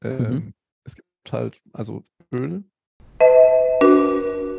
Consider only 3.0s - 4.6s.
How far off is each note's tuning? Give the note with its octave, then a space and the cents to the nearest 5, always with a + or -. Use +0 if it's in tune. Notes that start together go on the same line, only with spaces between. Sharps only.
B4 +45 E5 -45 A5 +0
D4 -20 F#4 +0 A#4 +35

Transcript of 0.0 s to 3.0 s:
Ähm, mhm. Es gibt halt also Öl,